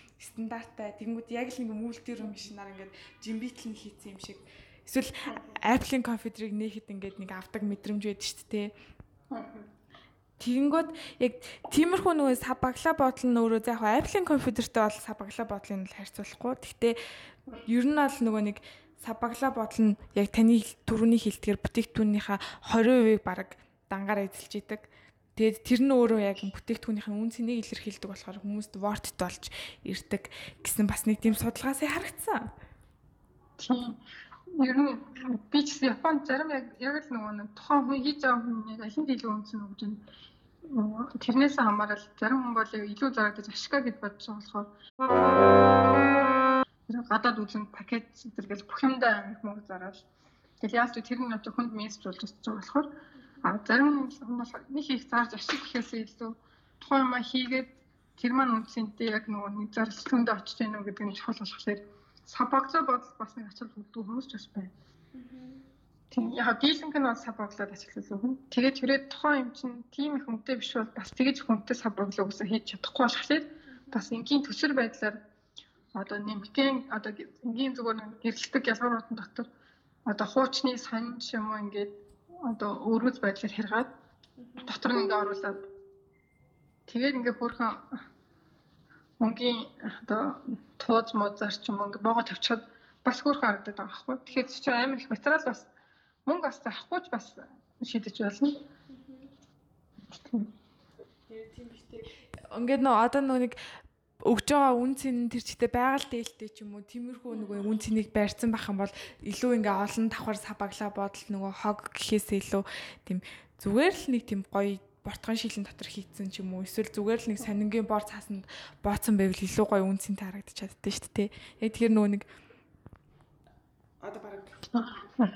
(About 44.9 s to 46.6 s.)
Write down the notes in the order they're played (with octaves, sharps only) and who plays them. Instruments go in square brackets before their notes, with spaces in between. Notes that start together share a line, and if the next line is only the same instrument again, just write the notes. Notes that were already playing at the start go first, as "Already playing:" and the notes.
[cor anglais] C4
[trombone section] F#2 [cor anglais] B3
[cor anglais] C4
[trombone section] G2
[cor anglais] C4
C#4
C#4
C4